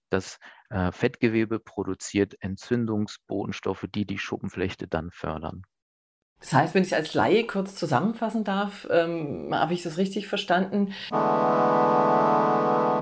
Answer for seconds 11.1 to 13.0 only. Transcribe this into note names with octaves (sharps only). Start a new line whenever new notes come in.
D3 E3 G#3 A3 B3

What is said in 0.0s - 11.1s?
das äh, Fettgewebe produziert Entzündungsbotenstoffe, die die Schuppenflechte dann fördern. Das heißt, wenn ich als Laie kurz zusammenfassen darf, ähm, habe ich das richtig verstanden?